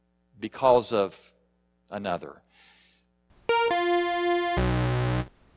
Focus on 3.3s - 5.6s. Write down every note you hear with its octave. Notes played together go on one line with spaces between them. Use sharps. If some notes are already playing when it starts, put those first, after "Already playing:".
A#4
F4
B1